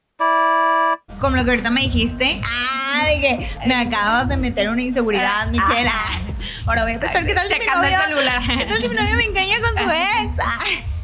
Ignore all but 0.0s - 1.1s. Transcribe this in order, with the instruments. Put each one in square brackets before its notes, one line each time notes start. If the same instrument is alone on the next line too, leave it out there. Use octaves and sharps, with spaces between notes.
[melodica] E4 D5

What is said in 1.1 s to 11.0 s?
Como lo que ahorita me dijiste. Ah, de que me acabas de meter una inseguridad, Ah, Michelle. ah. Ah, Ahora voy a pensar qué tal si mi el celular. ¿Qué tal si mi novio me engaña con su ex?